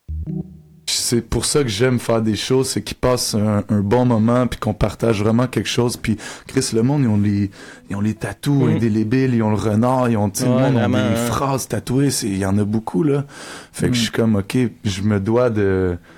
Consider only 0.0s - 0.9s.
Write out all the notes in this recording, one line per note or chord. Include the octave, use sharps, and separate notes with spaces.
D#2
D#3 F#3